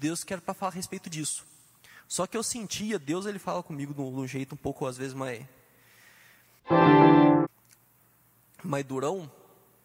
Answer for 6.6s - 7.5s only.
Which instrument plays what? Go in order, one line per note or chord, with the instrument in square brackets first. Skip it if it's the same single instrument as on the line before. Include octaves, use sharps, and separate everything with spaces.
[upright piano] E3 [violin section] D4 G4 C5 A5
[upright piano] E3
D3
E3